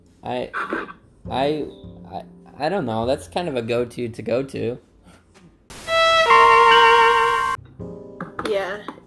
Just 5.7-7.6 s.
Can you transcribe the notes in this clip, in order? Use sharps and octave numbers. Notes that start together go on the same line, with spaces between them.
E5
A#4 C6 C#6 C7
G6 F#7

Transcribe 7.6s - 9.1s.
Yeah,